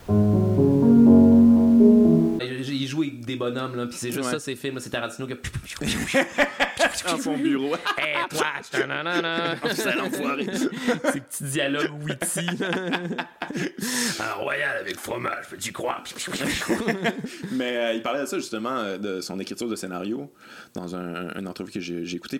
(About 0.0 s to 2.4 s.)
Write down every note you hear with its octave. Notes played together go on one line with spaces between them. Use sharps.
G#2
F#3
C#3
A#3
F#2
A#3
A#3
G#3
E3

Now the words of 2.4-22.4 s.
Il joue avec des bonhommes, là. Puis c'est juste Ouais. ça, ces films. C'est Tarantino qui. Dans son bureau. Hé, toi! tananana. Sale enfoiré. Ces petits dialogues witty. Un royal avec fromage, peux-tu croire? Mais euh, il parlait de ça justement, euh, de son écriture de scénario, dans un, une entrevue que j'ai écoutée.